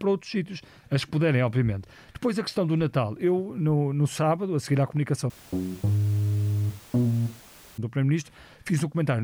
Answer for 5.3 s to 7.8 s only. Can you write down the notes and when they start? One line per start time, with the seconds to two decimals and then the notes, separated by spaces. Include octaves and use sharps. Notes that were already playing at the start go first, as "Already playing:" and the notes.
5.52 F#2
5.84 G#2
6.94 B2
7.05 A#2